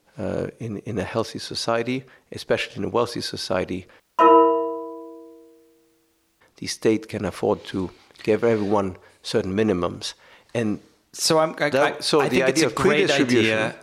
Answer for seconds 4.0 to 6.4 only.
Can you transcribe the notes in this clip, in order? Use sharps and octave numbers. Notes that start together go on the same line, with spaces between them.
E4 A#4 E5 B5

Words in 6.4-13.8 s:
The state can afford to give everyone certain minimums. And So I'm. I, that, so I the think it's idea of great pre-distribution, idea.